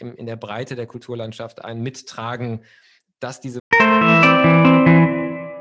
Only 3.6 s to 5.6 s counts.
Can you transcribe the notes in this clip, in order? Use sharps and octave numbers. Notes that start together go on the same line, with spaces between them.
A#4
A3 C5
E3 E5
C4 D5
E3
C4
E3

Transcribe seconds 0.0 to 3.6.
im, in der Breite der Kulturlandschaft ein Mittragen dass diese